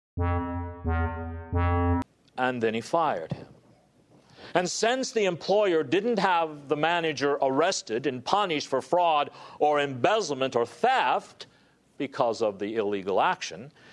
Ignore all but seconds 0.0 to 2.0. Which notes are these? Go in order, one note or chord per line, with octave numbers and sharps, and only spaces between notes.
F2
E2
F2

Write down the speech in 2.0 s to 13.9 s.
and then he fired him. And since the employer didn't have the manager arrested and punished for fraud or embezzlement or theft because of the illegal action,